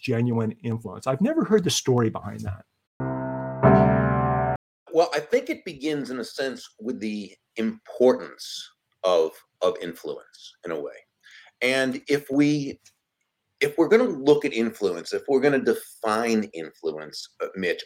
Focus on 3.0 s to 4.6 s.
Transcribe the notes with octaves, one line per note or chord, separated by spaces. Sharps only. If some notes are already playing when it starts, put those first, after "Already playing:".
Already playing: C2 C3
D2 C3 G3